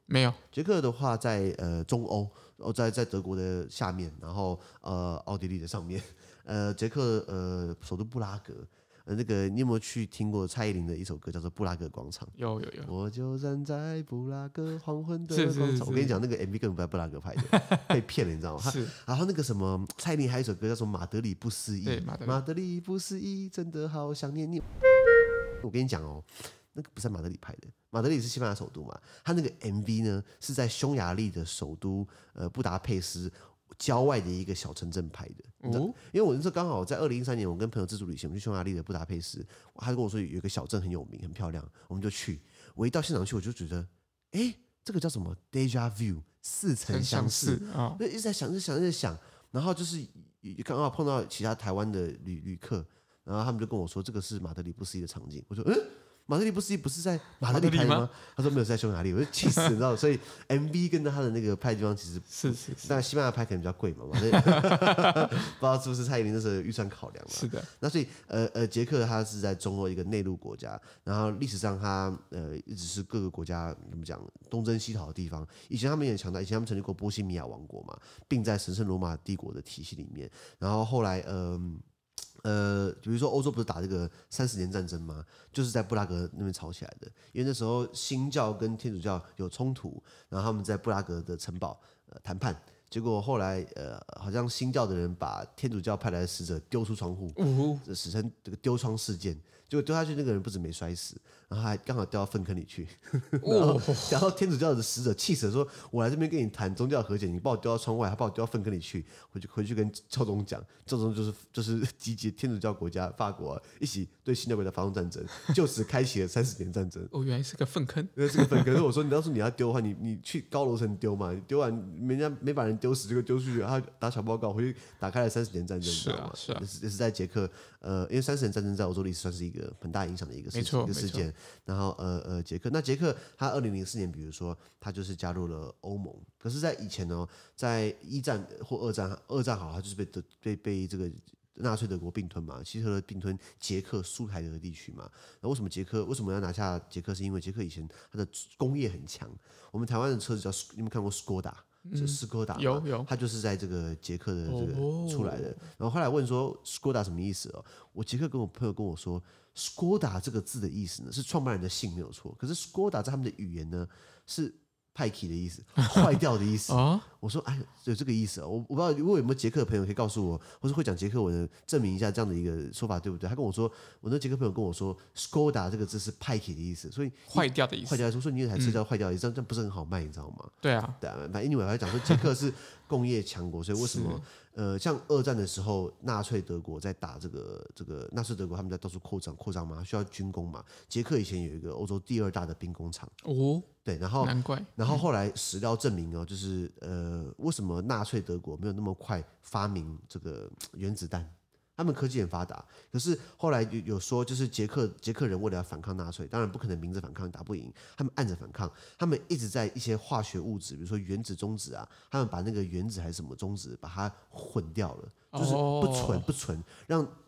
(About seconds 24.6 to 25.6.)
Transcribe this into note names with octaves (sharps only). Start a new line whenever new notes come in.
C5
A#4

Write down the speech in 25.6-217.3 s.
我跟你讲哦，那个不是在马德里拍的，马德里是西班牙首都嘛，他那个 MV 呢是在匈牙利的首都呃布达佩斯 郊外的一个小城镇拍的。哦，因为我那时候刚好在二零一三年，我跟朋友自助旅行，我们去匈牙利的布达佩斯，他就跟我说有一个小镇很有名，很漂亮，我们就去。我一到现场去，我就觉得，哎，这个叫什么？Deja Vu，似曾相识啊！就一直在想，一直想，一直想，然后就是刚好碰到其他台湾的旅旅客，然后他们就跟我说，这个是马德里不思议的场景。我说，嗯。马德里不思议不是在马德里拍的吗？吗他说没有，在匈牙利。我就气死，你知道？所以 MV 跟他的那个拍的地方其实是是是，但西班牙拍可能比较贵嘛，所以 不知道是不是蔡依林那时候预算考量嘛。是的。那所以呃呃，捷克它是在中欧一个内陆国家，然后历史上它呃一直是各个国家怎么讲东征西讨的地方。以前他们也强大，以前他们成立过波西米亚王国嘛，并在神圣罗马帝国的体系里面。然后后来嗯。呃呃，比如说欧洲不是打这个三十年战争吗？就是在布拉格那边吵起来的，因为那时候新教跟天主教有冲突，然后他们在布拉格的城堡呃谈判，结果后来呃好像新教的人把天主教派来的使者丢出窗户，嗯，史称这个丢窗事件。结果丢下去那个人不止没摔死，然后还刚好掉到粪坑里去。然后，然后天主教的使者气死了，说：“我来这边跟你谈宗教和解，你把我丢到窗外，还把我丢到粪坑里去。”回去回去跟教宗讲，教宗就是就是集结天主教国家法国、啊、一起对新教国家发动战争，就此开启了三十年战争。哦，原来是个粪坑，原来是个粪坑。我说，你要是你要丢的话，你你去高楼层丢嘛，丢完人家没把人丢死，这个丢出去，然后打小报告，回去打开了三十年战争，是啊，是啊，也是也是在捷克，呃，因为三十年战争在欧洲历史算是一个很大影响的一个。事情一个事件，然后呃呃，捷克那捷克他二零零四年，比如说他就是加入了欧盟，可是，在以前呢，在一战或二战，二战好，他就是被德被被这个纳粹德国并吞嘛，希特勒并吞捷克苏台德地区嘛。那为什么捷克为什么要拿下捷克？是因为捷克以前它的工业很强。我们台湾的车子叫你有没有看过斯柯达？是斯柯达，有有，他就是在这个捷克的这个出来的。然后后来问说斯柯达什么意思哦？我捷克跟我朋友跟我说。斯柯达这个字的意思呢，是创办人的姓没有错，可是斯柯达在他们的语言呢是。派气的意思， 坏掉的意思。我说，哎，有这个意思啊？我我不知道，如果有没有捷克的朋友可以告诉我，或是会讲捷克文的，证明一下这样的一个说法对不对？他跟我说，我那捷克朋友跟我说，Skoda 这个字是派气的意思，所以坏掉的意思。坏掉的意思，说你有台车叫坏掉的意思，这样不是很好卖，你知道吗？对啊，对啊。反正 anyway 还讲说捷克是 工业强国，所以为什么呃，像二战的时候，纳粹德国在打这个这个纳粹德国，他们在到处扩张扩张嘛，需要军工嘛。捷克以前有一个欧洲第二大的兵工厂哦。对，然后难怪，然后后来史料证明哦，就是呃，为什么纳粹德国没有那么快发明这个原子弹？他们科技很发达，可是后来有有说，就是捷克捷克人为了要反抗纳粹，当然不可能明着反抗，打不赢，他们暗着反抗，他们一直在一些化学物质，比如说原子中子啊，他们把那个原子还是什么中子，把它混掉了，就是不纯不纯，让